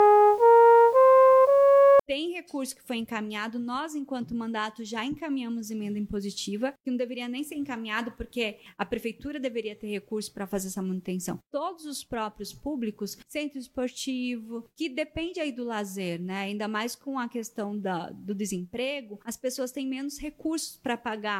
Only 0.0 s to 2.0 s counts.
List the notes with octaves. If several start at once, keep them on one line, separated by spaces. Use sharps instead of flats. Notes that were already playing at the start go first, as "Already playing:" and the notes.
Already playing: G#4
A#4
C5
C#5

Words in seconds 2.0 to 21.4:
Tem recurso que foi encaminhado, nós, enquanto mandato, já encaminhamos emenda impositiva, que não deveria nem ser encaminhado, porque a prefeitura deveria ter recurso para fazer essa manutenção. Todos os próprios públicos, centro esportivo, que depende aí do lazer, né? Ainda mais com a questão da, do desemprego, as pessoas têm menos recursos para pagar